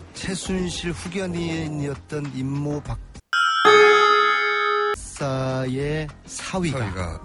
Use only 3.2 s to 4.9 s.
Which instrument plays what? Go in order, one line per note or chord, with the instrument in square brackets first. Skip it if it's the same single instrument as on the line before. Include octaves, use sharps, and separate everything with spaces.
[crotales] E6 F6 G6
[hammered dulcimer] G#4 [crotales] G#6 A6 C#7